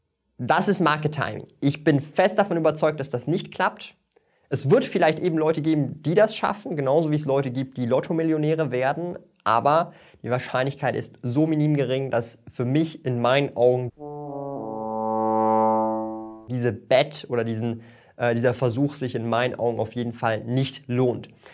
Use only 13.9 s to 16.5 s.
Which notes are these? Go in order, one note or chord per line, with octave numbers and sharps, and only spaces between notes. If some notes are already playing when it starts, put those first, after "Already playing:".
D3
C#3
A2